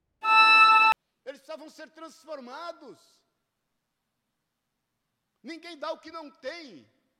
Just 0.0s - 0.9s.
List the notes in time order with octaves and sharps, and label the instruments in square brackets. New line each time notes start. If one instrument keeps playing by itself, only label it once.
[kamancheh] A5 E6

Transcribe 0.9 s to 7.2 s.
eles precisavam ser transformados. Ninguém dá o que não tem,